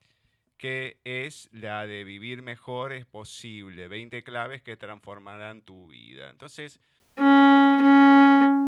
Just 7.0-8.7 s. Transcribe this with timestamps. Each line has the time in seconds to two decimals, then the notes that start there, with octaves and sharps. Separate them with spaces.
7.19 C#4
7.82 C#4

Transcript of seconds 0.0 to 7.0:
que es la de Vivir mejor es posible, 20 claves que transformarán tu vida. Entonces,